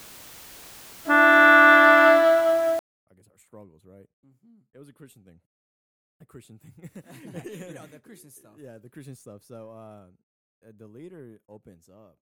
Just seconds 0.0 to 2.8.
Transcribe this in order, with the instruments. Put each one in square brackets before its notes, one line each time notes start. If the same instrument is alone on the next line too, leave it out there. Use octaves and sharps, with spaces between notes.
[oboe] D4 [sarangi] E4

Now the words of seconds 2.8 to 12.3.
I guess our struggles, right? Mm-hmm. It was a Christian thing, a Christian thing, you know the Christian stuff. yeah, the Christian stuff. So uh, uh, the leader opens up